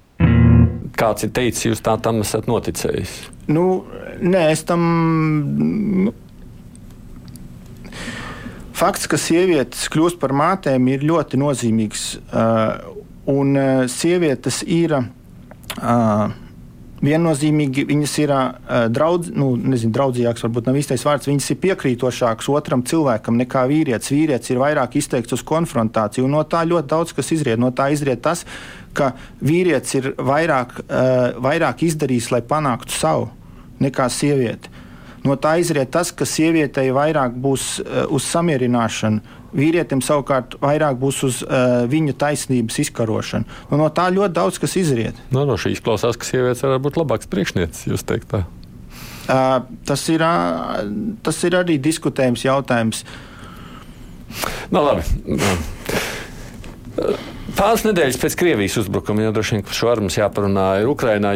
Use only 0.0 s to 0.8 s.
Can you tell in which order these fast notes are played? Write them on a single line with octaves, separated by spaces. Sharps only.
E2 C#3 A#2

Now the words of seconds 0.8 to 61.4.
kāds ir teicis, jūs tā tam esat noticējis? Nu, nē, es tam. Nu, fakts, ka sievietes kļūst par mātēm, ir ļoti nozīmīgs. Uh, un uh, sievietes ir. Uh, viennozīmīgi viņas ir uh, draudz, nu, nezinu, draudzīgākas, varbūt nav īstais vārds. Viņas ir piekrītošākas otram cilvēkam nekā vīrietis. Vīrietis ir vairāk izteikts uz konfrontāciju, un no tā ļoti daudz kas izriet. No tā izriet tas, ka vīrietis ir vairāk, uh, vairāk izdarījis, lai panāktu savu, nekā sieviete. No tā izriet tas, ka sievietei vairāk būs uh, uz samierināšanu, vīrietim savukārt vairāk būs uz uh, viņa taisnības izkarošanu. Nu, no tā ļoti daudz kas izriet. No, no šī izklausās, ka sievietes varētu būt labāks priekšniecis, jūs teikt tā. Uh, tas, ir, uh, tas ir arī diskutējums jautājums. No, nu, labi. Pāris nedēļas pēc Krievijas uzbrukuma, jau droši vien par šo arī mums jāparunā, ir Ukrainā.